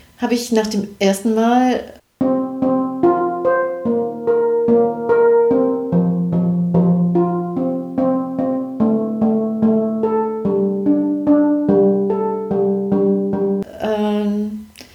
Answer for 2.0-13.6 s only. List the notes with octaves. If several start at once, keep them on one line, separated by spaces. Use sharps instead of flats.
C4
C4
F4
C5
A#3
A#4
A#3
A#4
C4
F3
F3
F3
F4
C4
C4
C4
A3
A3
A3
A4
G3
D4
D4
G3
A4
G3
G3
G3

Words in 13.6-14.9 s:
ähm,